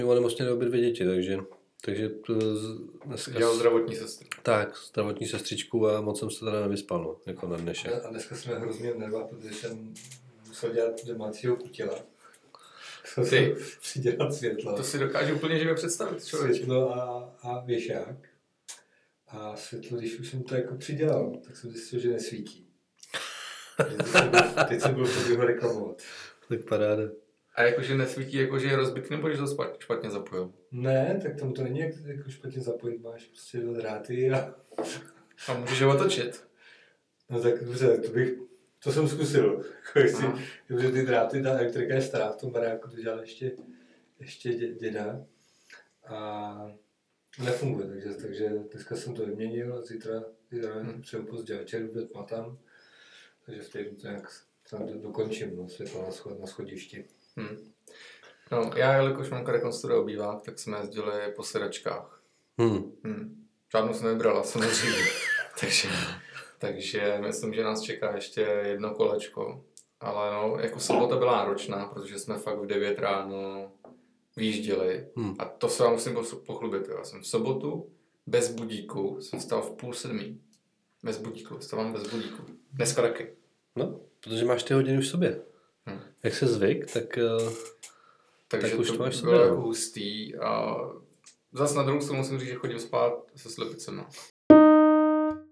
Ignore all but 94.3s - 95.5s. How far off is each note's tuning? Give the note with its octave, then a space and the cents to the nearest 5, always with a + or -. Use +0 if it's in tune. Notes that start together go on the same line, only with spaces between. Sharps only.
D#4 -15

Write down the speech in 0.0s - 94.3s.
onemocněli obě dvě děti, takže, takže to z- dneska... Dělal zdravotní sestru. Tak, zdravotní sestřičku a moc jsem se teda nevyspal, no, jako na dnešek. A dneska jsme hrozně nerva, protože jsem musel dělat domácího kutila. Ty. jsem přidělat světlo. To si dokážu úplně živě představit, člověk. světlo a, a věšák. A světlo, když už jsem to jako přidělal, tak jsem zjistil, že nesvítí. Teď jsem byl- Teď jsem byl chtěl ho reklamovat. Tak paráda. A jakože nesvítí, jakože je rozbitý, nebo že to špatně zapojil? Ne, tak tam to není jak, jako špatně zapojit, máš prostě dva dráty a... A můžeš ho otočit. No tak dobře, to bych, to jsem zkusil. Jako jestli, protože ty dráty, ta elektrika je stará, v tom baráku to dělal ještě, ještě dě, děda. A nefunguje, takže, takže dneska jsem to vyměnil a zítra, zítra Hmm. hmm. přijel pozdě večer, vůbec matám. Takže v týdnu to nějak dokončím, no, světlo na, schod, na schodišti. Hm. No, já, jelikož mamka rekonstruuje obývák, tak jsme jezdili po sedačkách. Hm. Hm. Žádnou jsem nevybrala, samozřejmě. takže, takže myslím, že nás čeká ještě jedno kolečko. Ale no, jako sobota byla náročná, protože jsme fakt v 9 ráno výjížděli. Hm. A to se vám musím pochlubit. Já jsem v sobotu bez budíku, jsem stal v půl sedmí. Bez budíku, stávám bez budíku. Dneska taky. No, protože máš ty hodiny v sobě. Hm. Jak se zvyk, tak uh, Takže Tak už to, to máš bylo sobě, jako no. hustý. A zase na druhou stranu musím říct, že chodím spát se slepicema.